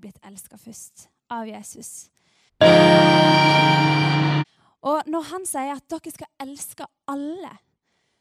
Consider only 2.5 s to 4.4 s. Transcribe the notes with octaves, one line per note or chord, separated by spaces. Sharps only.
G#2 D3 F3 D#4 A#4 D#5 G5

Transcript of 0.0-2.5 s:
blitt elska først av Jesus.